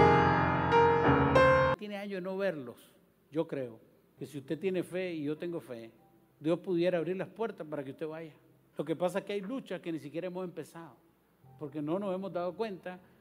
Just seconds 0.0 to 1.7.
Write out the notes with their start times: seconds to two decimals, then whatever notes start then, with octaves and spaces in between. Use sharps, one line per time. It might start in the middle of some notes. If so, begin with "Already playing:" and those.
Already playing: F#1 F2 C3 D#3 G#4 A#4
0.72 A#4
1.03 F1 D#2 C#3
1.35 C5